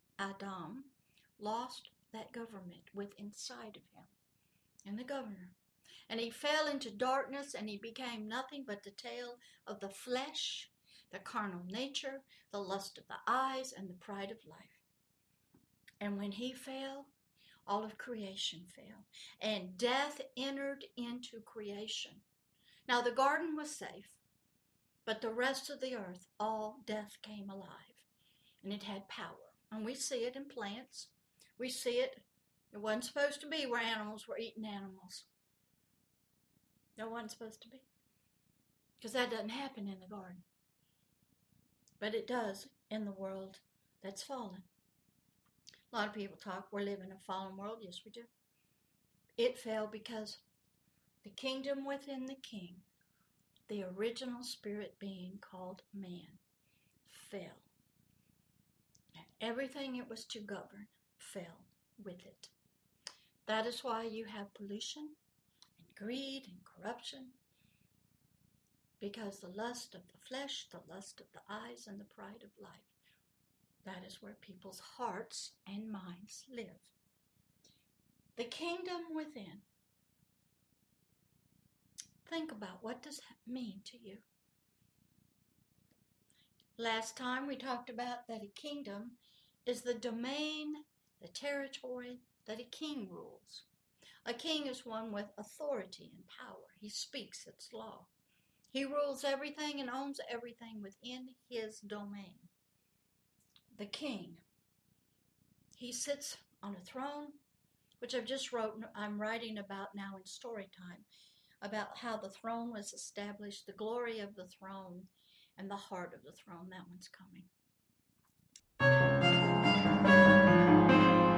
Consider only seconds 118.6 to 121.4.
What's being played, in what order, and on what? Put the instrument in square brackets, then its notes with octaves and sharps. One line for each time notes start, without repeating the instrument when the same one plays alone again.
[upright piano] C3 [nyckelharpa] C#5
[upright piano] C#2
[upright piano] F3 [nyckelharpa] F5
[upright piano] G#3
[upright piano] G2 [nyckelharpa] F5
[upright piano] G#1
[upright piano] G3 [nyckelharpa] C#5
[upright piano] G#1
F3
G#2
[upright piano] C4 [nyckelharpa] C5
[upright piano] F4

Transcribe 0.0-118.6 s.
Adam lost that government with inside of him and the governor. And he fell into darkness and he became nothing but the tail of the flesh, the carnal nature, the lust of the eyes, and the pride of life. And when he fell, all of creation fell, and death entered into creation. Now the garden was safe, but the rest of the earth, all death came alive, and it had power. And we see it in plants, we see it. It wasn't supposed to be where animals were eating animals. It wasn't supposed to be. Because that doesn't happen in the garden. But it does in the world that's fallen. A lot of people talk, we're living in a fallen world. Yes, we do. It fell because the kingdom within the king, the original spirit being called man, fell. And everything it was to govern fell with it. That is why you have pollution and greed and corruption. Because the lust of the flesh, the lust of the eyes, and the pride of life, that is where people's hearts and minds live. The kingdom within. Think about what does that mean to you? Last time we talked about that a kingdom is the domain the territory that a king rules. A king is one with authority and power. He speaks its law. He rules everything and owns everything within his domain. The king, he sits on a throne which I've just wrote, I'm writing about now in story time, about how the throne was established, the glory of the throne, and the heart of the throne. That one's coming.